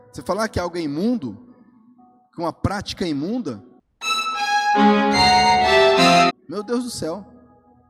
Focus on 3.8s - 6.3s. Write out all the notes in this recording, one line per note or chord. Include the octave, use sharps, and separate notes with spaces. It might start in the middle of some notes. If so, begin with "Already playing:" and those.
E6
G#5
G#3 C#4
D2 F#5 A#5 C7
G4 E5 A5
F3 C4 F4 F5 D#6 E6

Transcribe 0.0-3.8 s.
Você falar que algo é imundo, que uma prática é imunda,